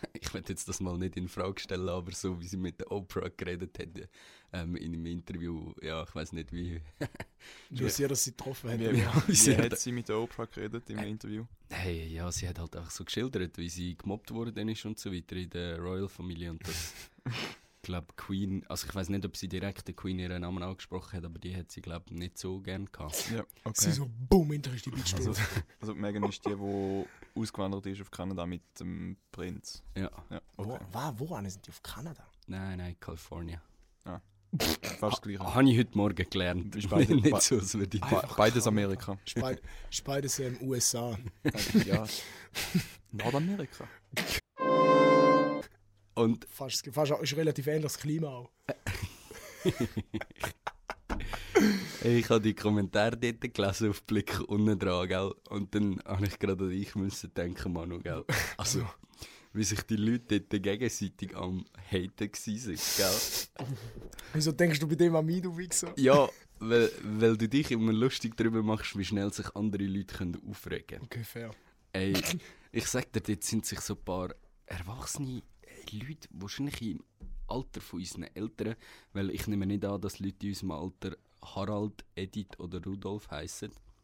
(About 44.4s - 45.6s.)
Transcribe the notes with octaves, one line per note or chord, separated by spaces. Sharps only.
A1 D3 C5 C6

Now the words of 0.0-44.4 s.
ich werde jetzt das mal nicht in Frage stellen, aber so wie sie mit der Oprah geredet hat ähm, in einem Interview, ja, ich weiß nicht wie. Wie sehr, dass sie getroffen haben. Wie, wie, Ja, wie sie hat hat- sie mit der Oprah geredet im Interview? Hey, ja, sie hat halt einfach so geschildert, wie sie gemobbt worden ist und so weiter in der Royal-Familie und das. Ich glaube, Queen, also ich weiß nicht, ob sie direkt der Queen ihren Namen angesprochen hat, aber die hat sie, glaube ich, nicht so gern gehabt. Ja, Sie okay. so, boom, hinter ist die Bitch Also, also Megan ist die, die ausgewandert ist auf Kanada mit dem Prinz. Ja, Ja, Wo, okay. wa- wo sind die? Auf Kanada? nein, nein, California. Fast das gleiche. Habe ich heute Morgen gelernt. Ist beide- nicht so, als würde ich Be beides Amerika. Ist beid- ist beides ähm, USA. ja. Nordamerika.